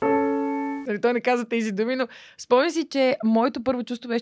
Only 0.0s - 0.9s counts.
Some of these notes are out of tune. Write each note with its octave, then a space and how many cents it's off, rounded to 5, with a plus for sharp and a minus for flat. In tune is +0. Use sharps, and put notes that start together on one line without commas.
C#4 +0 A4 +0